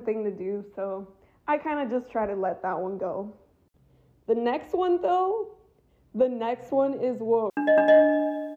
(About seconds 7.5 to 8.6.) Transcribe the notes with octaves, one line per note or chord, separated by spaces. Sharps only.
D4
D#5
D4
D#5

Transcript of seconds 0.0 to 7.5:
thing to do. So I kind of just try to let that one go. The next one, though, the next one is what